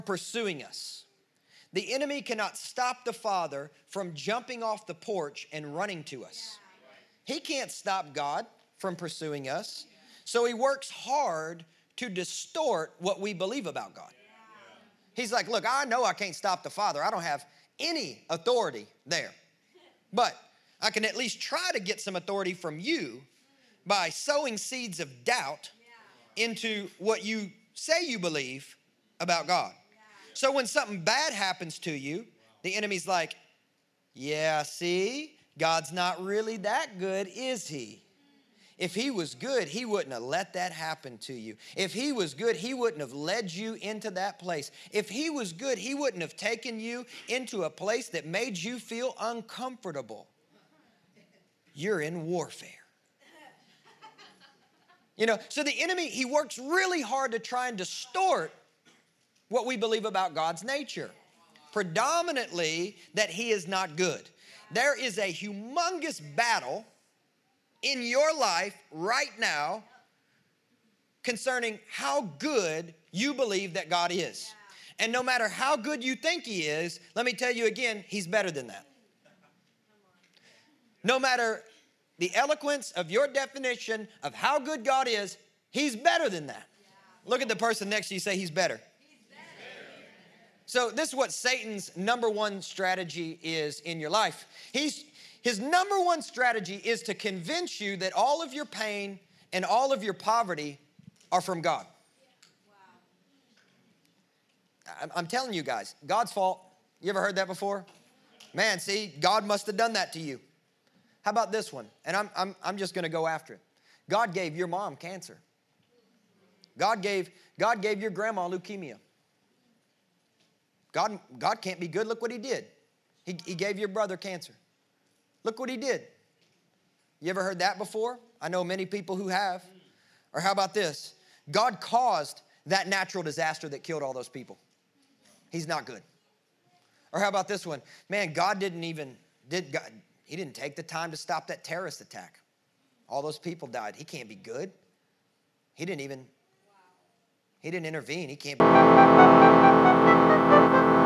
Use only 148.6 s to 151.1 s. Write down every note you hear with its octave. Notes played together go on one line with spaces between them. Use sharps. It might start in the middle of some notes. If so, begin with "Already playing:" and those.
Already playing: F2 C3 E3 A3
G5
G5
F#5
G5
G5
F#5
E5
D#5
D5
C5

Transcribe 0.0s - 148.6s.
pursuing us. The enemy cannot stop the Father from jumping off the porch and running to us. He can't stop God from pursuing us. So he works hard to distort what we believe about God. He's like, Look, I know I can't stop the Father. I don't have any authority there. But I can at least try to get some authority from you by sowing seeds of doubt into what you say you believe about God. So when something bad happens to you, the enemy's like, Yeah, see, God's not really that good, is he? If he was good, he wouldn't have let that happen to you. If he was good, he wouldn't have led you into that place. If he was good, he wouldn't have taken you into a place that made you feel uncomfortable. You're in warfare. You know, so the enemy, he works really hard to try and distort what we believe about God's nature. Predominantly, that he is not good. There is a humongous battle in your life right now concerning how good you believe that God is. And no matter how good you think He is, let me tell you again, He's better than that. No matter the eloquence of your definition of how good God is, He's better than that. Look at the person next to you, say, He's better. So, this is what Satan's number one strategy is in your life. He's his number one strategy is to convince you that all of your pain and all of your poverty are from God. I'm telling you guys, God's fault. You ever heard that before? Man, see, God must have done that to you. How about this one? And I'm, I'm, I'm just going to go after it. God gave your mom cancer. God gave, God gave your grandma leukemia. God, God can't be good. Look what he did. He, he gave your brother cancer. Look what he did. You ever heard that before? I know many people who have. Or how about this? God caused that natural disaster that killed all those people. He's not good. Or how about this one? Man, God didn't even did God he didn't take the time to stop that terrorist attack. All those people died. He can't be good. He didn't even he didn't intervene. He can't